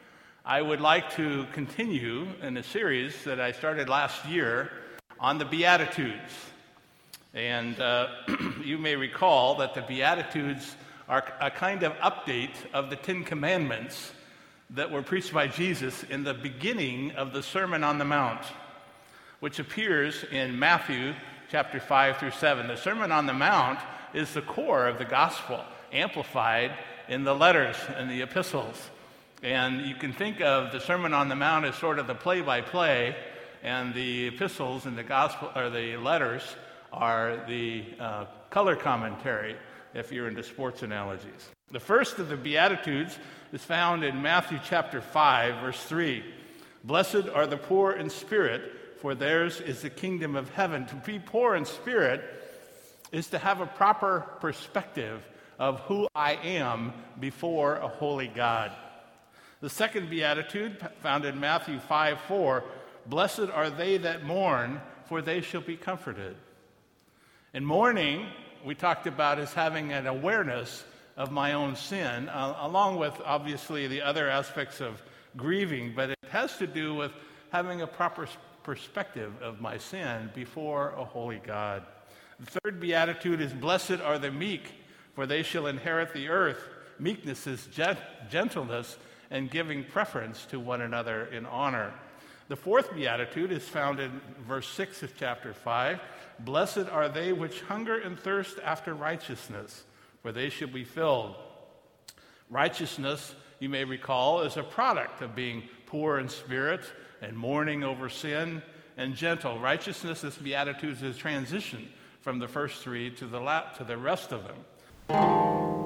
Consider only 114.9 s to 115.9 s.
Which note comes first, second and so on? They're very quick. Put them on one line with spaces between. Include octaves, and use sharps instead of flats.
D#3 G#3 G2 F3